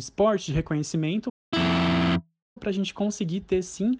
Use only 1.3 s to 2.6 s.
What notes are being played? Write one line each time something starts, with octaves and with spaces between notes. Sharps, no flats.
F2 E4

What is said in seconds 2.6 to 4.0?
para a gente conseguir ter sim